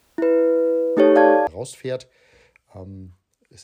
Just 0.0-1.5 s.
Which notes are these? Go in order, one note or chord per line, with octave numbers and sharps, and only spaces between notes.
E4 B4
A3 D#4 G4 A4 C#5
D5 F5 A5 G#6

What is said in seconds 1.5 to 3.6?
rausfährt. Ähm, es